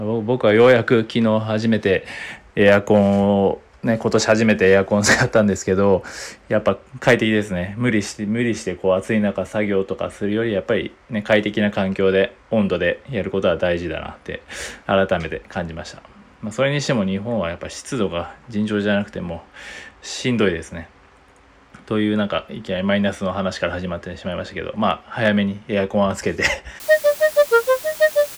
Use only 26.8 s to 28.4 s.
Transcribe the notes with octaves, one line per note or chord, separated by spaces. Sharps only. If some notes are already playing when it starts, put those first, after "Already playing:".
D#5
D5
D#5
D5
A#4
C5
D#5
D#5
D5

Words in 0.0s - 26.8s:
僕はようやく昨日初めてエアコンをね、今年初めてエアコン使ったんですけど、やっぱ快適ですね。無理して、無理してこう暑い中作業とかするより、やっぱりね、快適な環境で、温度でやることは大事だなって改めて感じました。まあ、それにしても日本はやっぱ湿度が尋常じゃなくてもしんどいですね。というなんかいきなりマイナスの話から始まってしまいましたけど、まあ早めにエアコンはつけて